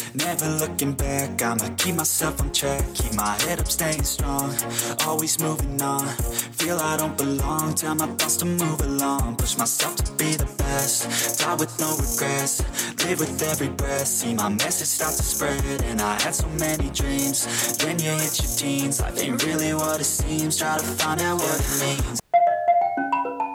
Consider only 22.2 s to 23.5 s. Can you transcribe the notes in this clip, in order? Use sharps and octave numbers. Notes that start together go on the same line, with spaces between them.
F5
D#5
F5
G5
C#4
B5
B4
A5